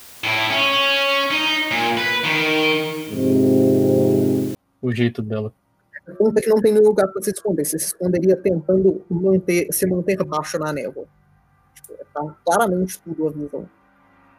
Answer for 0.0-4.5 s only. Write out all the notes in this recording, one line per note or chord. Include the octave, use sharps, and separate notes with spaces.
A2 E4
C#4
D#4
A#2
B4
D#3
F2 G#2 C3